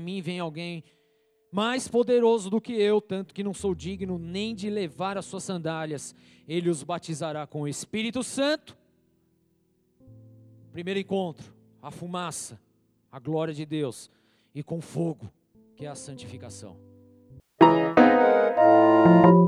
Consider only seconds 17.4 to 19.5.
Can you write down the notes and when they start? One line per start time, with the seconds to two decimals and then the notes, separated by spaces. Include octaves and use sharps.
17.61 C#3 E3 D#5 A#5
17.97 G#3 B3 C4 D#4 B4 F5 A#5 G#6
18.18 G#3 A#4 F#5
18.57 A2 F4 D#5 F5 A#5
19.05 F3
19.24 F3 G4 C#5 B5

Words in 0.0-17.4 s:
mim vem alguém mais poderoso do que eu, tanto que não sou digno nem de levar as suas sandálias. Ele os batizará com o Espírito Santo. Primeiro encontro, a fumaça, a glória de Deus, e com fogo, que é a santificação.